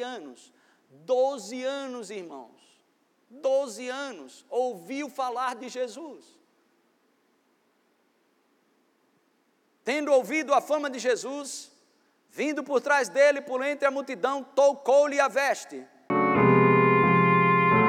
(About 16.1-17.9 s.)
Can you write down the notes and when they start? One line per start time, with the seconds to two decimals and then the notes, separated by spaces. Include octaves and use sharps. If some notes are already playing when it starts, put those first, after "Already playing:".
Already playing: C#3 F#3 A3 D4 F#4
16.35 C3 F3 G#3 B3 F4
17.03 C3 F3 G#3
17.71 B2 F#3 A3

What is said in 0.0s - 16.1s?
anos, 12 anos, irmãos, 12 anos, ouviu falar de Jesus. tendo ouvido a fama de Jesus, vindo por trás dele, por entre a multidão, tocou-lhe a veste.